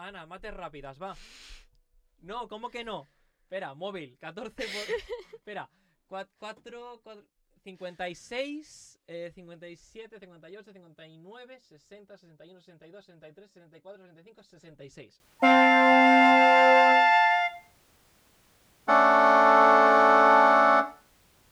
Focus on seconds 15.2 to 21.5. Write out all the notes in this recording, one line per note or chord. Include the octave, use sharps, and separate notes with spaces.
C4 F5 A5
A3 C#4 D4 A4 F#5